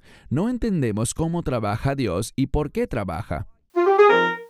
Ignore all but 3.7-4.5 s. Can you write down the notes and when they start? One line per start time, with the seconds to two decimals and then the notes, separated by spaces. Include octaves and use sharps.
3.75 F4
3.86 G4
3.97 G#4
4.08 F3 C4 D#4 A#4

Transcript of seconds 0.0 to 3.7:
No entendemos cómo trabaja Dios y por qué trabaja.